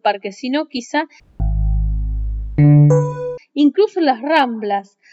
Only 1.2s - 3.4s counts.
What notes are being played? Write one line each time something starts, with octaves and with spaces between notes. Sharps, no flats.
G#1
D3
B4